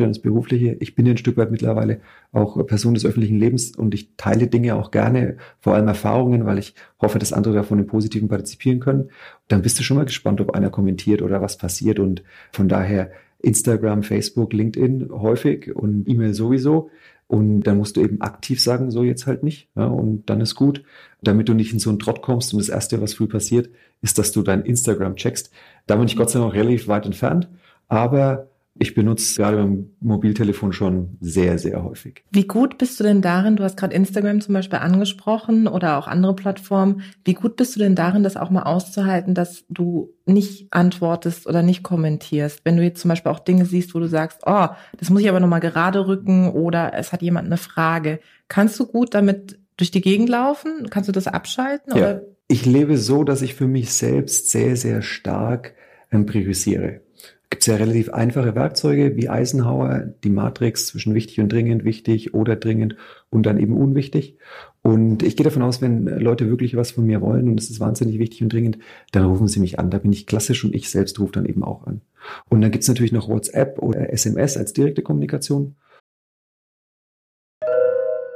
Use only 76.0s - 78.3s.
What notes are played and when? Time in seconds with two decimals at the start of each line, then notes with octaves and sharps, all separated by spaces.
77.62 D#5
77.67 B4
77.73 C5